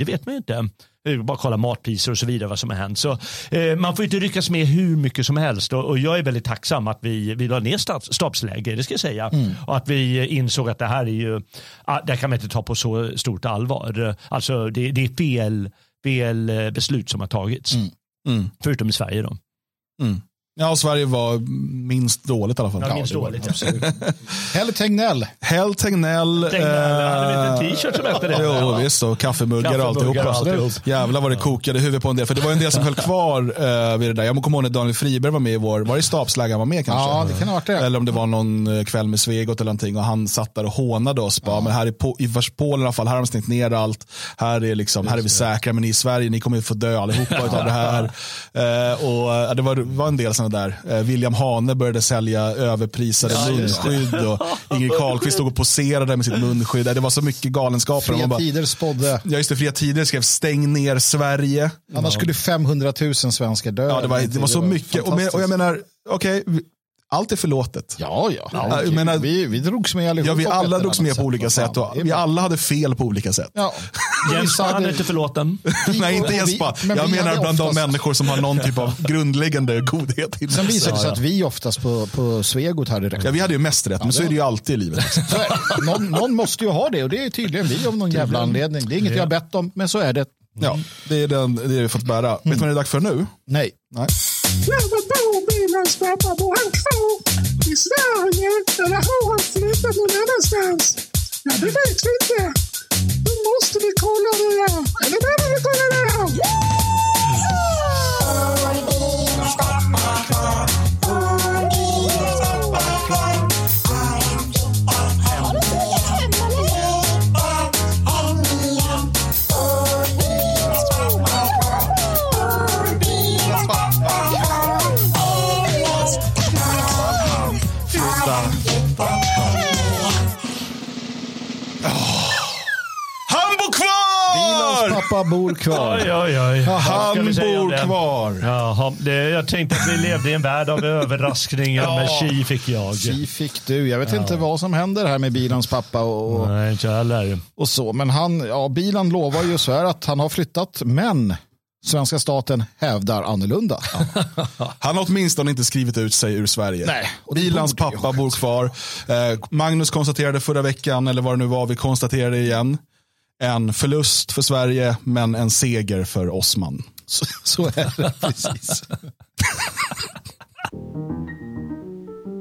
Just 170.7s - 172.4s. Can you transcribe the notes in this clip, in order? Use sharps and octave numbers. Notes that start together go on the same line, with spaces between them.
D#1
D#3
E2
A#6
A#2
D#2
D#4
F#3
A4
G3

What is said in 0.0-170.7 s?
Det vet man ju inte. Bara kolla matpriser och så vidare vad som har hänt. Så, eh, man får inte ryckas med hur mycket som helst och, och jag är väldigt tacksam att vi, vi la ner stabs, stabsläge, det ska jag säga. Och att vi insåg att det här är ju, ah, det här kan man inte ta på så stort allvar. Alltså det, det är fel, fel eh, beslut som har tagits. Mm. Förutom i Sverige då. Ja, Sverige var minst dåligt i alla fall. Ja, minst det var- dåligt. Ja. Helle Tegnell. Hell Tegnell. Tegnell, hade eh, en t-shirt som hette det? Jo, Ja. visst. Och kaffemuggar och Kaffemuggar och alltihopa. alltihop. Jävlar vad det kokade i huvudet på en del. För det var en del som höll kvar eh, vid det där. Jag kommer ihåg när Daniel Friberg var med i vår, var det stabsläge han var med kanske? Ja, det kan ha varit det. Eller om det var någon eh, kväll med Svegot eller någonting och han satt där och hånade oss. Bara, men här i, Po- i Polen i alla fall, här har de stängt ner allt. Här är, liksom, här är vi säkra, men ni i Sverige, ni kommer ju få dö allihopa av det här. Eh, och, eh, det var, var en del sådana där. Eh, William Hane började sälja överprisade munskydd och Ingrid Carlqvist stod och poserade med sitt munskydd. Det var så mycket galenskaper. Man Fria bara, Tider spådde. Ja, just det. Fria Tider skrev stäng ner Sverige. Annars skulle 500 000 svenskar dö. Ja, det var, det var så mycket. Och, med, och jag menar, okej, vi- allt är förlåtet. Ja, ja. Ja, jag menar- vi, vi drogs med allihopa. Ja, vi alla drogs med på olika sätt och vi alla hade fel på olika sätt. Ja. Spahn hade- är inte förlåten. Nej, inte Jesper. men Jag menar bland de oftast- människor som har någon typ av grundläggande godhet. i Sen visade det sig att vi oftast på, på Svegot hade rätt. Ja, vi hade ju mest rätt, men så är det ju alltid i livet. Någon, någon måste ju ha det och det är tydligen vi av någon jävla anledning. Det är inget jag har bett om, men så är det. Ja, det är den, det vi fått bära. Vet du vad det är dags för nu? Nej. Nej. I Sverige eller har han flyttat någon annanstans? Ja, det vet vi inte. Då måste vi kolla det. Eller behöver vi kolla det här? Pappa bor kvar. Oj, oj, oj. Ska Han bor det? kvar. Jaha, det, jag tänkte att vi levde i en värld av överraskningar, men tji fick jag. Tji fick du. Jag vet inte vad som händer här med Bilans pappa och, Nej, inte jag heller. och så. Men han, ja, Bilan lovar ju så här att han har flyttat, men svenska staten hävdar annorlunda. Han har åtminstone inte skrivit ut sig ur Sverige. Nej, Bilans pappa bor kvar. Eh, Magnus konstaterade förra veckan, eller vad det nu var, vi konstaterade igen. En förlust för Sverige, men en seger för Osman. Så, så är det precis.